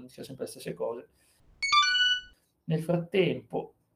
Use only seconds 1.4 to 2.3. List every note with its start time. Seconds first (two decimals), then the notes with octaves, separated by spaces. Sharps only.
1.63 C#7
1.72 D6
1.82 F#6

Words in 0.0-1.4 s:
non sia sempre le stesse cose.